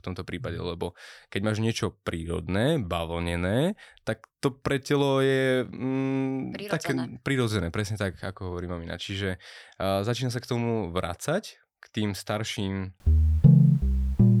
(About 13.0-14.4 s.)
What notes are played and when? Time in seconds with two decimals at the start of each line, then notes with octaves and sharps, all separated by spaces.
13.06 D#2
13.44 C#3 E3 G#3
13.82 C2
14.19 A#2 G3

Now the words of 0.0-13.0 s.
v tomto prípade, mhm. lebo keď máš niečo prírodné, bavlnené, tak to pre telo je mm, prirodzené. také prirodzené, presne tak, ako hovorí mamina. Čiže uh, začína sa k tomu vracať, k tým starším,